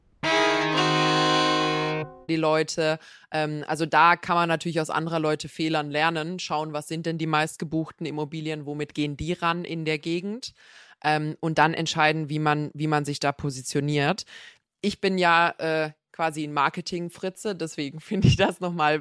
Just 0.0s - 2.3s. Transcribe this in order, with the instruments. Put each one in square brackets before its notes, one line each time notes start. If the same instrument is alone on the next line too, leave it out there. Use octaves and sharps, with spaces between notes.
[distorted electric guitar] D#3 [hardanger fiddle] E4 G#4
[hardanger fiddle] C4 F#4